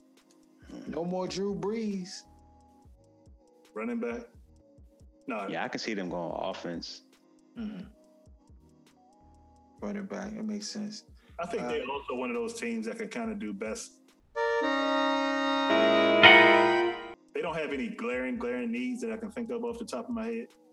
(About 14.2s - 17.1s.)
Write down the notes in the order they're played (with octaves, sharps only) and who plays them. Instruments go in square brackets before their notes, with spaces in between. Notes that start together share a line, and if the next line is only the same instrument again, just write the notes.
[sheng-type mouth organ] A#4 D5
C#4 D#4 A#5
[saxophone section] A#2 G#3 E4
[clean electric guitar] F4 A#4 F#5 [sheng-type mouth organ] G5 B5